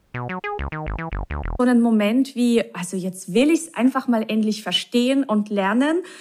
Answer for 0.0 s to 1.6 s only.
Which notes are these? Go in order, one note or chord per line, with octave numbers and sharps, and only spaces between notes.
B2
F#3
G#4
C#2
D#3
G#1
E3
G1
D2
E1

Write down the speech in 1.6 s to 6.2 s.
einen Moment wie, also jetzt will ich es einfach mal endlich verstehen und lernen?